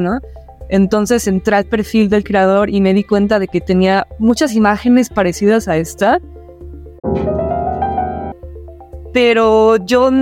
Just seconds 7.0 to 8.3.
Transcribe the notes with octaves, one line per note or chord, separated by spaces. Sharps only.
E1 D2 C3 F3
D#5
E5
F5
F#5
G5
F#5